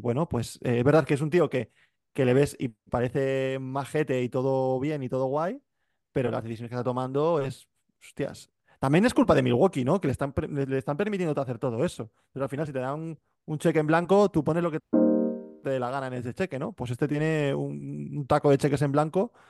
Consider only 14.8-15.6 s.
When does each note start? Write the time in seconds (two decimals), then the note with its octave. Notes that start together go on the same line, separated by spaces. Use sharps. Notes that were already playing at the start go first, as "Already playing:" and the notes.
14.93 G3 A#3 D#4 G4 C5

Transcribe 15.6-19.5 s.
te dé la gana en ese cheque, ¿no? Pues este tiene un, taco de cheques en blanco